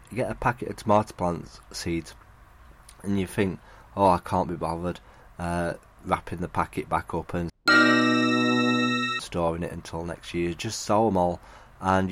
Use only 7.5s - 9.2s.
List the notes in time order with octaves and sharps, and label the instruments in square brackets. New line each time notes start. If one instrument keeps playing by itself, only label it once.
[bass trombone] B2 [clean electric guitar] D#4 D5 [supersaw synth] E6 A#6 [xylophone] F6